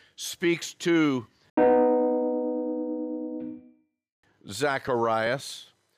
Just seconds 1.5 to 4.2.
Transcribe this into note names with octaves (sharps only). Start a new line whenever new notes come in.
B3 D#4